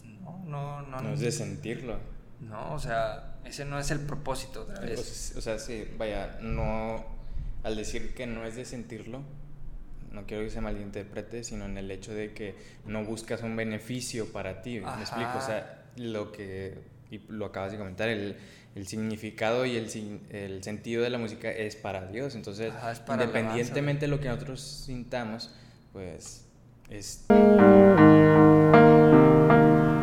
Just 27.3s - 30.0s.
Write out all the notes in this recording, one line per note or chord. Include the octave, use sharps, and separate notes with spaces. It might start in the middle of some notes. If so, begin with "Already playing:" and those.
Already playing: G#3 A#3
G#2 G3
G#2 D#3
G#2
A#3
C3
A#3